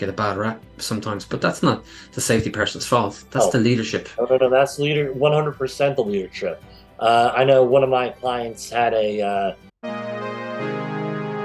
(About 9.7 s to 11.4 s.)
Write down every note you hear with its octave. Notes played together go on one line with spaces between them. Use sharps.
A#2 G#3 D#5
C5
C3 D#3 G#3 G#4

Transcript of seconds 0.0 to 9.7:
get a bad rap sometimes but that's not the safety person's fault that's Oh. the leadership No, no, no, that's leader, 100% the leadership. Uh, I know one of my clients had a, uh,